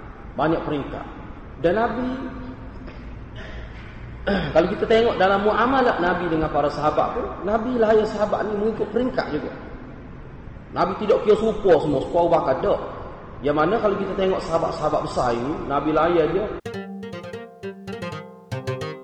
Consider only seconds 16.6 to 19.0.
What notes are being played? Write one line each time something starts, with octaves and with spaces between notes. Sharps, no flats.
A#3
G3
A#3
F3
F3
A#3
G3
G3
A#3
F3
D#3
C3
C3
D#3